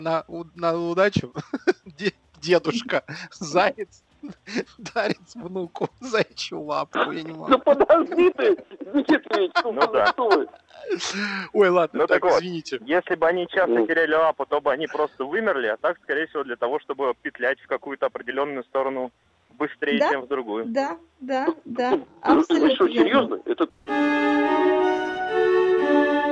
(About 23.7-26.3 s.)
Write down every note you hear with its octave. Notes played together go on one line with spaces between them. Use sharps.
D4 G#4
D#4 F#4
F#5
F#4 A4
D4